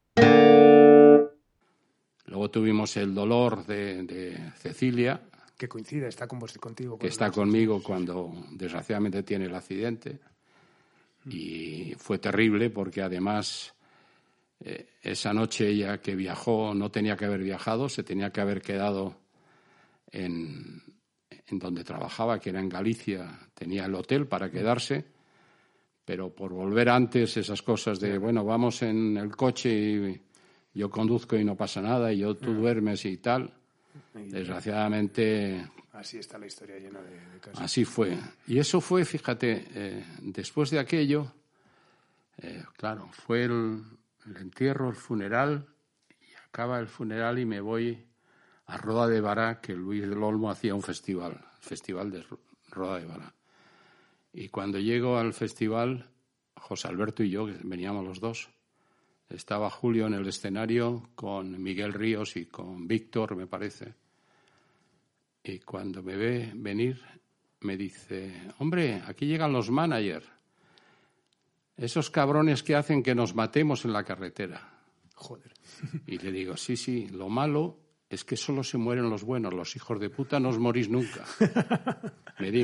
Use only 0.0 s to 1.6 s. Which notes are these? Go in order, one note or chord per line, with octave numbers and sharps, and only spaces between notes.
D3 A#3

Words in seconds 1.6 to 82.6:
Luego tuvimos el dolor de, Cecilia. Que coincide, está con vos, contigo. Que está conmigo cuando desgraciadamente tiene el accidente. Y fue terrible porque además eh, esa noche ella que viajó no tenía que haber viajado, se tenía que haber quedado en, en donde trabajaba, que era en Galicia. Tenía el hotel para quedarse pero por volver antes esas cosas de, bueno, vamos en el coche y yo conduzco y no pasa nada y yo tú duermes y tal, desgraciadamente... Así está la historia llena de, casos. Así fue. Y eso fue, fíjate, eh, después de aquello, eh, claro, fue el, entierro, el funeral, y acaba el funeral y me voy a Roda de Bará, que Luis del Olmo hacía un festival, el festival de Roda de Bará. Y cuando llego al festival, José Alberto y yo, que veníamos los dos, estaba Julio en el escenario con Miguel Ríos y con Víctor, me parece. Y cuando me ve venir, me dice, hombre, aquí llegan los managers. Esos cabrones que hacen que nos matemos en la carretera. Joder. Y le digo, sí, sí, lo malo es que solo se mueren los buenos, los hijos de puta no os morís nunca. me di